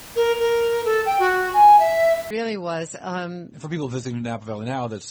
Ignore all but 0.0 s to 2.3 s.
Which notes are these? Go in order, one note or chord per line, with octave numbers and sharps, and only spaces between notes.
A#4
A#4
A4
G5
F#4
G#5
E5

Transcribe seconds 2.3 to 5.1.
really was. Um, For people visiting Napa Valley now, that's